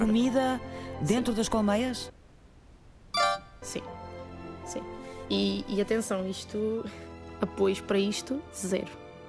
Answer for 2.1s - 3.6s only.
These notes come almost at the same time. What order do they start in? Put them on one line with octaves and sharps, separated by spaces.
D6 F5 D5 G5